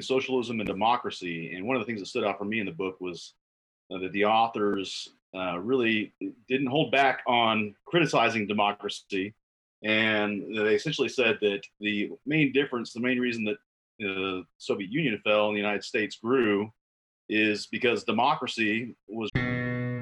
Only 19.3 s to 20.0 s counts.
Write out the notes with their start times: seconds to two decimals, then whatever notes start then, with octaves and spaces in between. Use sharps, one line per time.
19.35 B2